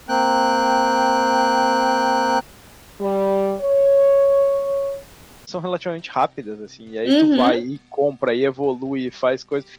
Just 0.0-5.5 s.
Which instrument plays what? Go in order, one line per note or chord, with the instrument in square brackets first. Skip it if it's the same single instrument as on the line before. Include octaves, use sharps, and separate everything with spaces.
[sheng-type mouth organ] A#3 C4 G5 F#6
[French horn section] G3
C#5